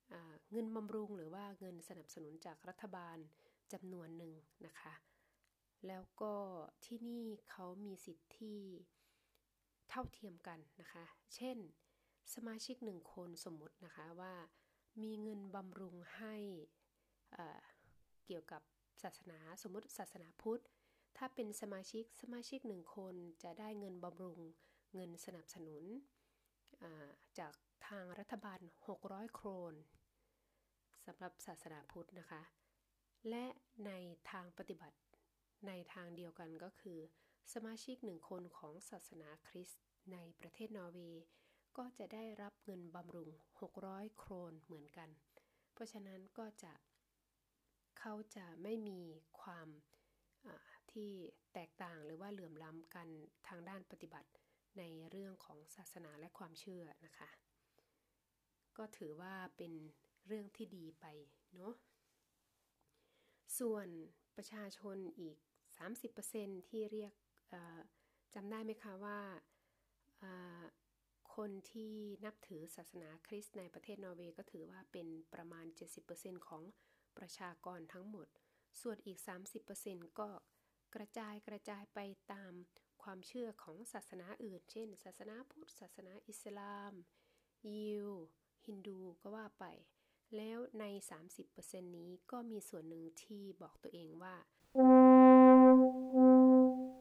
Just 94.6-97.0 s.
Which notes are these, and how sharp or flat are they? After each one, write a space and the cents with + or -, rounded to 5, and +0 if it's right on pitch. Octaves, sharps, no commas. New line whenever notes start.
C4 -25
C4 -25